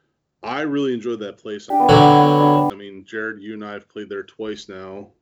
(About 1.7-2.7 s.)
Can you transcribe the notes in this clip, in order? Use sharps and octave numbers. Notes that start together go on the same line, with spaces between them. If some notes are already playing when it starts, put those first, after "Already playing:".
Already playing: D4 G4 D5
B3
D3 F#3
D4
B3
D4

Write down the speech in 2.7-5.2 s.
I mean, Jared, you and I have played there twice now.